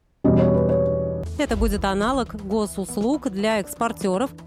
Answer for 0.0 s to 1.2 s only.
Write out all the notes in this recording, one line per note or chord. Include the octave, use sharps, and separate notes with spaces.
E2 B2 G3 C#4 D#5
C#5
B4
C#5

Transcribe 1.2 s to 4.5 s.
Это будет аналог госуслуг для экспортеров,